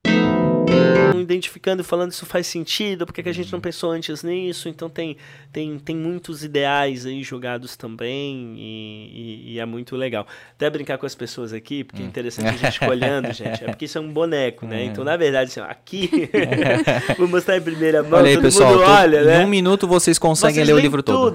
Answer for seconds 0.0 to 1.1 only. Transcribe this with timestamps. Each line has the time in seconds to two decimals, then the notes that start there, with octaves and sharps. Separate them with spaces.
0.05 F3 A3 B3 D#4 E5
0.25 B2 E3
0.43 D#3
0.67 C3 F3 A4 C5
0.95 D3 G3 A4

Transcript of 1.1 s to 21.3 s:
vão identificando e falando isso faz sentido, porque que a gente não pensou antes nisso, então tem, tem, tem muitos ideais aí jogados também e, e, e é muito legal. Até brincar com as pessoas aqui, porque é hum. interessante a gente olhando, gente, é porque isso é um boneco, né? É. Então, na verdade, assim, aqui, vou mostrar em primeira mão, olha aí, pessoal, mundo olha, né? Em um minuto vocês conseguem vocês ler o livro todo.